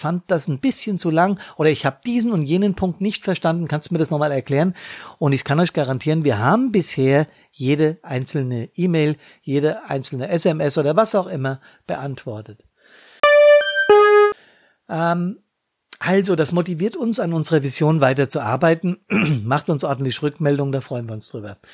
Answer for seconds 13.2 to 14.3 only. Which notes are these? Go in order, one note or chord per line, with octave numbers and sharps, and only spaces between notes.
D5
G6
G#4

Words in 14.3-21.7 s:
Ähm, also, das motiviert uns, an unserer Vision weiterzuarbeiten, macht uns ordentlich Rückmeldung, da freuen wir uns drüber.